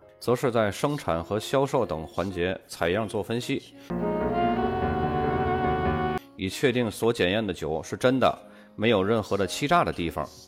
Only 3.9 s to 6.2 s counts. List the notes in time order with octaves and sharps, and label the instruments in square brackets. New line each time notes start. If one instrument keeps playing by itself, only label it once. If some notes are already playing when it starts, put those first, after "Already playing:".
Already playing: [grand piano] B1 A#2 F3
[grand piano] G#3 [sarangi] D#4
[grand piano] B1
[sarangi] F4
[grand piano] A#2
[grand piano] F1 [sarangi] F#4
[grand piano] D#2
D3
F1
F1
D#2
D#2